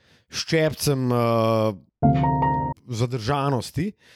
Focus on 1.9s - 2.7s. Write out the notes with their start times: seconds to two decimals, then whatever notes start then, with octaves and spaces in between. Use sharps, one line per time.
2.02 D2 C3 F3 F5
2.23 A#5
2.42 A#5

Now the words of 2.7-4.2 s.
zadržanosti.